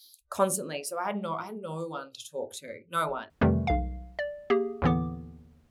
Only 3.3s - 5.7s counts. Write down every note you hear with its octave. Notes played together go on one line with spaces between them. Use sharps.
F2 C3 D#3 E3 G3 A3
B1 F5
D5
A#3 G4 G#4
D#2 A2 D3 E3 B3 D6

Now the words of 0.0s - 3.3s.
constantly. So I had no I had no one to talk to, no one.